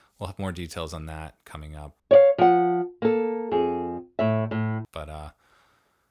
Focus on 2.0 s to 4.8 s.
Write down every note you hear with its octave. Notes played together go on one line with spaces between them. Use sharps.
C#5 D5 F5
F3 F#5
A#3 A4
F2 G#4
A2 E5
A2